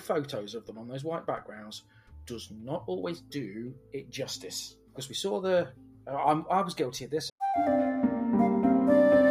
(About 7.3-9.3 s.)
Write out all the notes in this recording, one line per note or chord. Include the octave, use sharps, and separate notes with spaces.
G5
D4 F5
C4 D5
A#3
G3
A#3 F5
C4 F5
D4 D5
C4